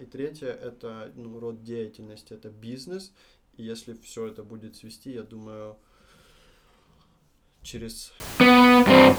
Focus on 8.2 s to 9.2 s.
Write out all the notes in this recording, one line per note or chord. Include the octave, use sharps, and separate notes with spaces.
B3
G2 C4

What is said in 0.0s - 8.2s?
И третье, это ну, род деятельности, это бизнес, и если все это будет свести, я думаю, через